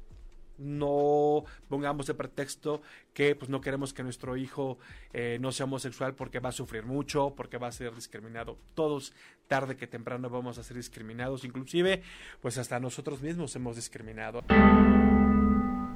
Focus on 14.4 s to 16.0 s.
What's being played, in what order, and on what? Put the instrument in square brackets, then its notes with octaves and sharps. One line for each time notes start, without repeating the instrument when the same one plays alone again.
[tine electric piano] C#2 G#3 B6 [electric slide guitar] G3 B3 A4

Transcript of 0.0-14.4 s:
no pongamos de pretexto que pues no queremos que nuestro hijo eh, no sea homosexual porque va a sufrir mucho, porque va a ser discriminado. Todos tarde que temprano vamos a ser discriminados, inclusive pues hasta nosotros mismos hemos discriminado.